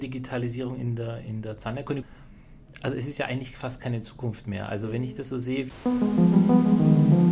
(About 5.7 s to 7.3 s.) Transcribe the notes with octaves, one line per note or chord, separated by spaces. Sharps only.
B3
G#3
F3
G3
B3
G#3
D#3
D3
F3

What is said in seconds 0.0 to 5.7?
Digitalisierung in der, in der Zahnerkunde. Also es ist ja eigentlich fast keine Zukunft mehr. Also wenn ich das so sehe,